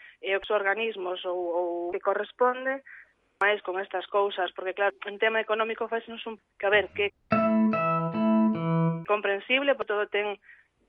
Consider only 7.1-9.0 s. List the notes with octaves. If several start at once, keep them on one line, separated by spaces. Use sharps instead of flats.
A3 E4 E5
E3 E5
A3 E4
E3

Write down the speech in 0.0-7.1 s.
E os organismos ou, ou que corresponde máis con estas cousas, porque claro, en tema económico facenos un que a ver, que